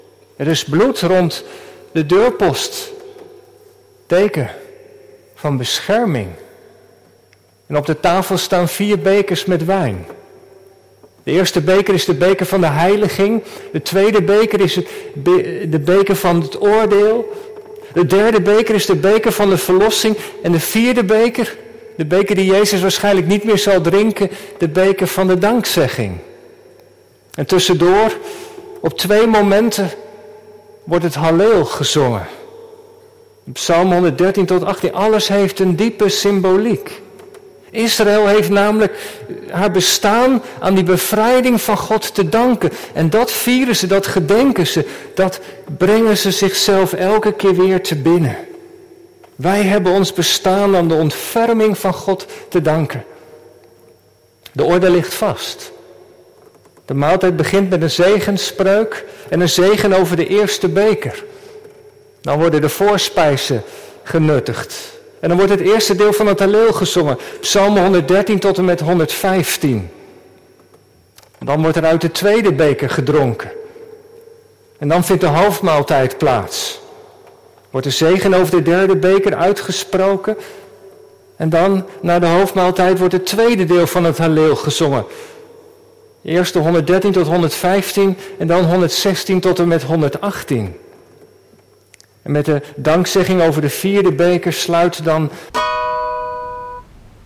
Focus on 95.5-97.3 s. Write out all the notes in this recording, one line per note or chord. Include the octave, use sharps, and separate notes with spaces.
B4 D#5 C#6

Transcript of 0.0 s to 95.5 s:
Er is bloed rond de deurpost. Teken van bescherming. En op de tafel staan vier bekers met wijn. De eerste beker is de beker van de heiliging. De tweede beker is de beker van het oordeel. De derde beker is de beker van de verlossing. En de vierde beker, de beker die Jezus waarschijnlijk niet meer zal drinken, de beker van de dankzegging. En tussendoor, op twee momenten, wordt het Halleel gezongen. Psalm 113 tot 18, alles heeft een diepe symboliek. Israël heeft namelijk haar bestaan aan die bevrijding van God te danken. En dat vieren ze, dat gedenken ze, dat brengen ze zichzelf elke keer weer te binnen. Wij hebben ons bestaan aan de ontferming van God te danken. De orde ligt vast. De maaltijd begint met een zegenspreuk en een zegen over de eerste beker. Dan worden de voorspijzen genuttigd. En dan wordt het eerste deel van het Halleel gezongen. Psalm 113 tot en met 115. En dan wordt er uit de tweede beker gedronken. En dan vindt de hoofdmaaltijd plaats. Wordt de zegen over de derde beker uitgesproken. En dan, na de hoofdmaaltijd, wordt het tweede deel van het Halleel gezongen. Eerst de 113 tot 115 en dan 116 tot en met 118. En met de dankzegging over de vierde beker sluit dan